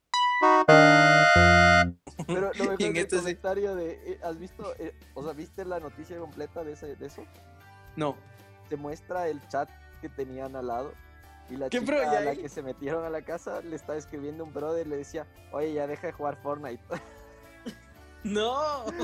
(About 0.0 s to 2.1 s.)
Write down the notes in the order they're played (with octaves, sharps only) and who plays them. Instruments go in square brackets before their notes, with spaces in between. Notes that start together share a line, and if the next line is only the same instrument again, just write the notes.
[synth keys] B5
[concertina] D#4 F#4
[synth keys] D#3 D4 [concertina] D#5 F5 F#6
[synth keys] F2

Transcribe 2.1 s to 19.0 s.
Pero lo mejor esto sí. comentario de. eh, ¿Has visto? eh, o sea, ¿viste la noticia completa de, ese, de eso? No. Te muestra el chat que tenían al lado. Y la ¿Qué chica a la que se metieron a la casa le estaba escribiendo un brother y le decía, oye, ya deja de jugar Fortnite. No.